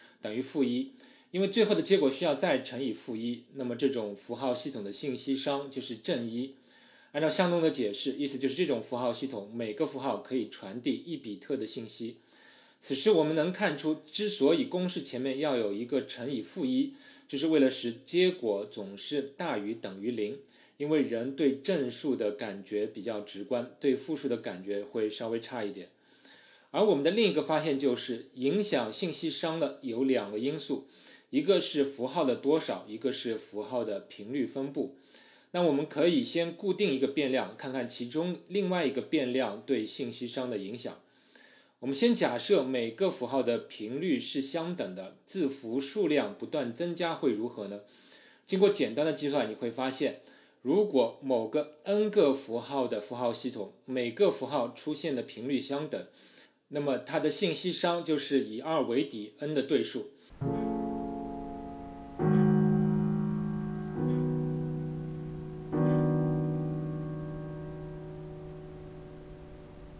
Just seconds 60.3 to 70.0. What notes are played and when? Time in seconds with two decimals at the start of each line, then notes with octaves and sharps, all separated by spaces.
60.41 C#3 F3 A3
62.19 G#2 D#3 F#3
63.95 D#3 F#3 B3
65.72 D#3 F#3 B3 D4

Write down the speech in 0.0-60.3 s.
等于负一。因为最后的结果需要再乘以负一，那么这种符号系统的信息熵就是正一。按照向东的解释，意思就是这种符号系统每个符号可以传递一比特的信息。此时我们能看出，之所以公式前面要有一个乘以负一，就是为了使结果总是大于等于零。因为人对正数的感觉比较直观，对负数的感觉会稍微差一点。而我们的另一个发现就是，影响信息熵的有两个因素。一个是符号的多少，一个是符号的频率分布。那我们可以先固定一个变量，看看其中另外一个变量对信息熵的影响。我们先假设每个符号的频率是相等的，字符数量不断增加会如何呢？经过简单的计算，你会发现，如果某个 n 个符号的符号系统每个符号出现的频率相等，那么它的信息熵就是以二为底 n 的对数。